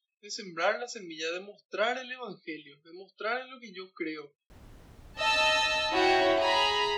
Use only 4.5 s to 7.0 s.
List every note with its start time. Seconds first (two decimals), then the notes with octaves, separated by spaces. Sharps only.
5.19 D#5 A5 E6
5.92 E4 F#4 C#5 G5
6.37 G#4 A#5 B5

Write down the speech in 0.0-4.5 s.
de sembrar la semilla, de mostrar el Evangelio, de mostrar en lo que yo creo